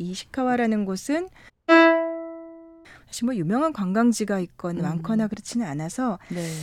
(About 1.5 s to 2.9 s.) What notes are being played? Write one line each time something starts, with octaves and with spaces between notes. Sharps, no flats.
E4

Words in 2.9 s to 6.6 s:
사실 뭐 유명한 관광지가 있거나 음. 많거나 그렇지는 않아서 네.